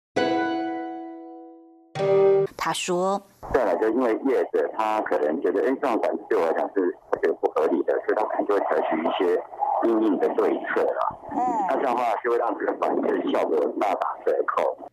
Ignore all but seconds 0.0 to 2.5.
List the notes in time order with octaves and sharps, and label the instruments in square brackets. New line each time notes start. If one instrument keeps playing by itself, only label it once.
[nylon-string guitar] E4 B4 F#5
[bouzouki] D#3 G3